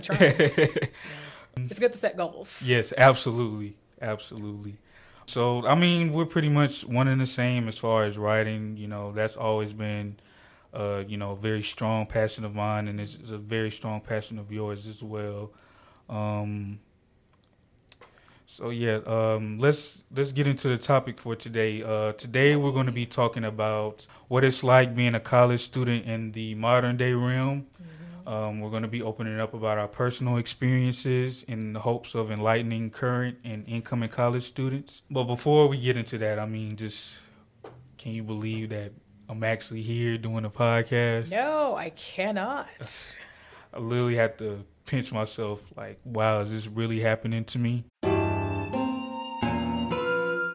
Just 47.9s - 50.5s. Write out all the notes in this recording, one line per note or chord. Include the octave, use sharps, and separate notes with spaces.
E2 G2 F#4 G4 D#5 A5
A#3 C4 G5 A#5
E2 A#2 C#4 G#5
F3 C#4 B4 E6
F6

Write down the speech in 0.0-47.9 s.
Trying. It's good to set goals. yes, absolutely, absolutely. So I mean, we're pretty much one and the same as far as writing. You know, that's always been, uh, you know, a very strong passion of mine, and it's, it's a very strong passion of yours as well. Um, so yeah, um, let's let's get into the topic for today. Uh, today we're going to be talking about what it's like being a college student in the modern day realm. Um, we're going to be opening up about our personal experiences in the hopes of enlightening current and incoming college students. But before we get into that, I mean, just can you believe that I'm actually here doing a podcast? No, I cannot. I literally had to pinch myself, like, wow, is this really happening to me?